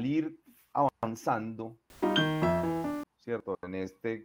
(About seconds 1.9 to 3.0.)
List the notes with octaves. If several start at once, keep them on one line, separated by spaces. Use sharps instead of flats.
G3 D#4 F4
D#3 G6 G7
F2 E5
E3
D4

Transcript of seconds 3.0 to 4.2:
¿cierto? En este